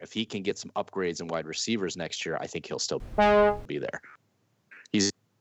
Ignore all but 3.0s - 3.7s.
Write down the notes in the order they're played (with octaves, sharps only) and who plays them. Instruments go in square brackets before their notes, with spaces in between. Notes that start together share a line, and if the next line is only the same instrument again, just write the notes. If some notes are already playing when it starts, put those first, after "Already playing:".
[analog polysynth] G#3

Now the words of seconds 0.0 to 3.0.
If he can get some upgrades in wide receivers next year, I think he'll still